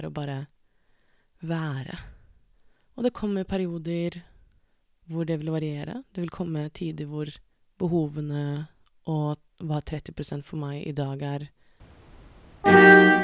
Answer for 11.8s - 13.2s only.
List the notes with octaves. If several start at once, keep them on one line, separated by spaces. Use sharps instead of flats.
F#3 A#3 D#4 G4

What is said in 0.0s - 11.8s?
å bare være. Og det kommer perioder hvor det vil variere. Det vil komme tider hvor behovene og hva 30 for meg i dag er,